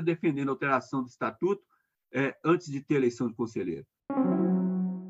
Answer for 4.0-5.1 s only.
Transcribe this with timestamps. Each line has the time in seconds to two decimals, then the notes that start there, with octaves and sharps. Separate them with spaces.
4.10 C#4
4.17 C4
4.24 F#3
4.32 E4
4.39 F#3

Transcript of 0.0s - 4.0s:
defendendo a alteração do estatuto é, antes de ter eleição de conselheiro?